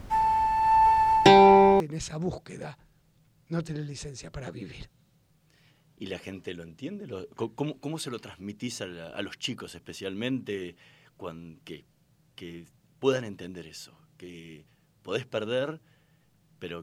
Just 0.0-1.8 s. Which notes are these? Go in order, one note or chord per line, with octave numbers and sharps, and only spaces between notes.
A5
G3